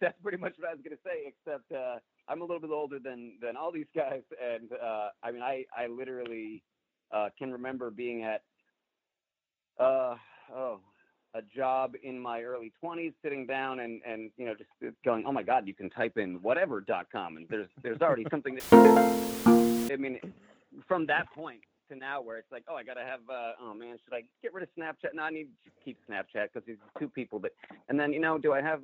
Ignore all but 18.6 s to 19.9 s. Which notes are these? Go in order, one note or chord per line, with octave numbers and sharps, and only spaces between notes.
A3 C4 F4 A#4
A4
F5
A#3 F4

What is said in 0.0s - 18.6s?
That's pretty much what I was going to say, except uh, I'm a little bit older than than all these guys, and uh, I mean, I I literally uh, can remember being at uh, oh a job in my early 20s, sitting down and and you know just going, oh my God, you can type in whatever.com, and there's there's already something.